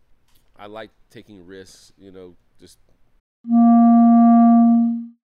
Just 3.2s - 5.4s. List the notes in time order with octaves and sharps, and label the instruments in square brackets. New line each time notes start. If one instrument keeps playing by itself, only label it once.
[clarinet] A#3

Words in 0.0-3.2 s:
I like taking risks, you know. Just